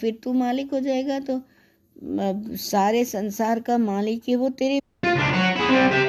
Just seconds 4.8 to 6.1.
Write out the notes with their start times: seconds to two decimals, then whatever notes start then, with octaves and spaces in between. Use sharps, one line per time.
5.04 F4
5.16 C#2 D4
5.34 F#4 C#5
5.56 E4 G#4
5.69 G3 C4
5.91 G4 E5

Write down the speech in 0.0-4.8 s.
फिर तू मालिक हो जाएगा तो। सारे संसार का मालिक है वो, तेरे